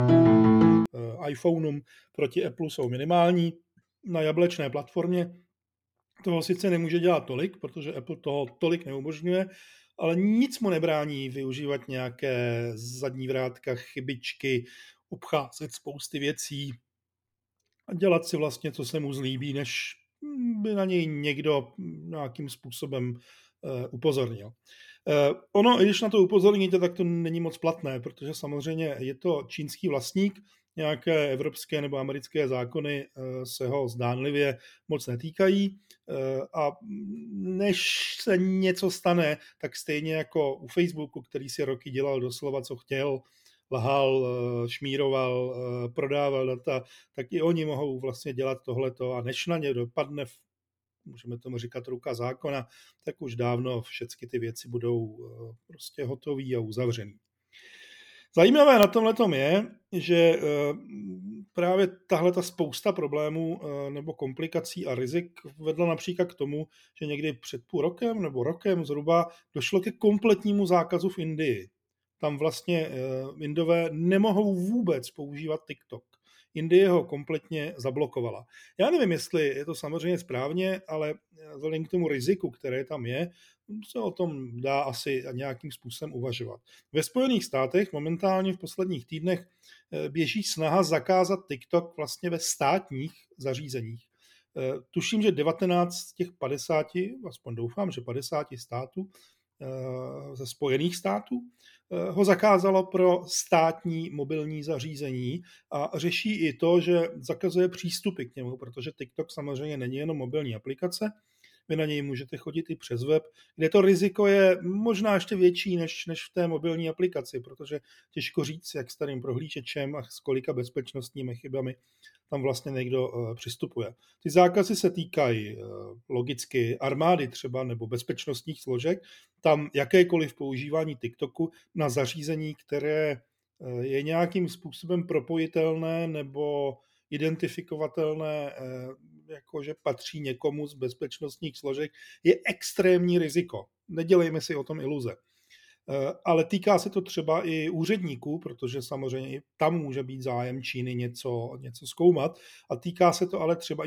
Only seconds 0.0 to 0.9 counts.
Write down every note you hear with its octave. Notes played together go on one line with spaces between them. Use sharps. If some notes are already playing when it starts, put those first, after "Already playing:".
Already playing: B2
E3 E4
A2
A2
E3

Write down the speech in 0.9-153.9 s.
eh, iPhoneům, proti Apple jsou minimální, na jablečné platformě toho sice nemůže dělat tolik, protože Apple toho tolik neumožňuje, ale nic mu nebrání využívat nějaké zadní vrátka, chybičky, obcházet spousty věcí a dělat si vlastně, co se mu zlíbí, než by na něj někdo nějakým způsobem uh, upozornil. Uh, ono, i když na to upozorníte, tak to není moc platné, protože samozřejmě je to čínský vlastník, nějaké evropské nebo americké zákony uh, se ho zdánlivě moc netýkají a než se něco stane, tak stejně jako u Facebooku, který si roky dělal doslova, co chtěl, lhal, šmíroval, prodával data, tak i oni mohou vlastně dělat tohleto a než na ně dopadne můžeme tomu říkat ruka zákona, tak už dávno všechny ty věci budou eh, prostě hotové a uzavřený. Zajímavé na tomhle je, že eh, právě tahle ta spousta problémů eh, nebo komplikací a rizik vedla například k tomu, že někdy před půl rokem nebo rokem zhruba došlo ke kompletnímu zákazu v Indii. Tam vlastně Indové nemohou vůbec používat TikTok. Indie ho kompletně zablokovala. Já nevím, jestli je to samozřejmě správně, ale vzhledem k tomu riziku, které tam je, se o tom dá asi nějakým způsobem uvažovat. Ve Spojených státech momentálně v posledních týdnech eh, běží snaha zakázat TikTok vlastně ve státních zařízeních. Eh, tuším, že 19 z těch 50, aspoň doufám, že 50 států Eh, ze Spojených států eh, ho zakázalo pro státní mobilní zařízení a řeší i to, že zakazuje přístupy k němu, protože TikTok samozřejmě není jenom mobilní aplikace, vy na něj můžete chodit i přes web, kde to riziko je možná ještě větší než, než v té mobilní aplikaci, protože těžko říct, jak starým prohlížečem a s kolika bezpečnostními chybami tam vlastně někdo uh, přistupuje. Ty zákazy se týkají uh, logicky armády třeba nebo bezpečnostních složek. Tam jakékoliv používání TikToku na zařízení, které uh, je nějakým způsobem propojitelné nebo identifikovatelné, jako že patří někomu z bezpečnostních složek, je extrémní riziko. Nedělejme si o tom iluze. Eh, ale týká se to třeba i úředníků, protože samozřejmě i tam může být zájem Číny něco, něco zkoumat. A týká se to ale třeba